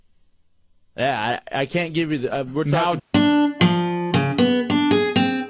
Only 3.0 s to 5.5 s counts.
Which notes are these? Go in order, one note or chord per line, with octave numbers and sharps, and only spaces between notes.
D4
F3
C#3
B3
D4
G#4
C4